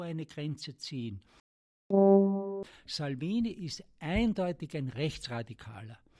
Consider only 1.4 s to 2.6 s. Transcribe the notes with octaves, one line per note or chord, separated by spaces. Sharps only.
G3